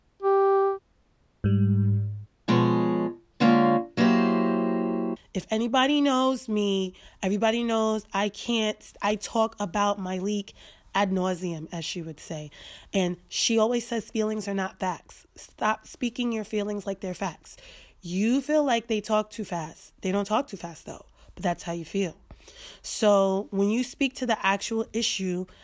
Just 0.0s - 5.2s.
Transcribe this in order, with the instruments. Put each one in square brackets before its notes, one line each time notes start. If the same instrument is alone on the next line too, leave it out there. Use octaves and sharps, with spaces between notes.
[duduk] G4
[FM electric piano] G#2 G3
[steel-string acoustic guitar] B2 F3 G#3 C#5 G#5
D3 G#3 A#3 C#4 F4
F#3 A#3 E4 G4 C5